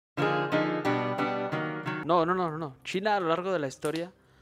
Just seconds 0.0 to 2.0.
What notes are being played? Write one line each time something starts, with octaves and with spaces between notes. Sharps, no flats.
D3 F3 A#3 D#4 G#4
D3 F3 A#3 D#4 G#4
B2 G3 B3 D4 G4
B2 G3 B3 D4 G4
D#3 F#3 A#3
D#3 F#3